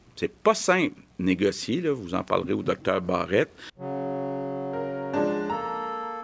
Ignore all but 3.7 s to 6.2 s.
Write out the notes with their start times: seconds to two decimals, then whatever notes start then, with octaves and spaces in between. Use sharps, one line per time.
3.78 C#3 F#3
4.73 A#4
5.13 F3 G#3 D4
5.50 A#3 A4 A#5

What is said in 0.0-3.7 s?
C'est pas simple négocier, vous en parlerez au docteur Barrette,